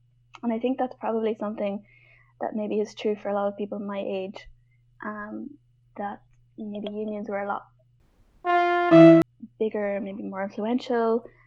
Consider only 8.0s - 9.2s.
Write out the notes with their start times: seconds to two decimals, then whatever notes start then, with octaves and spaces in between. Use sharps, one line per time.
8.46 F4
8.91 E3 E4 E5